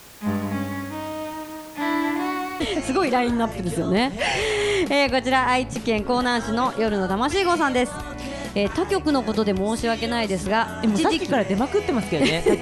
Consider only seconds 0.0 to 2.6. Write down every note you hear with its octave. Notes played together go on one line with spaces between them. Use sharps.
G2 G#3
C#4
D#4
D4 E4
F#4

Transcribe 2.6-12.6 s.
すごいラインナップですよね、えーこちら愛知県江南市の夜の魂号さんですえー他局のことで申し訳ないですが一時期きから出まくってますけどね